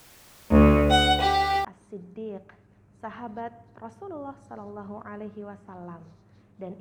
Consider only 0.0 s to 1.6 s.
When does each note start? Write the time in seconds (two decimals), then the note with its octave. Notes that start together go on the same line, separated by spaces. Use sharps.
0.51 D2
0.90 F#5
1.21 G4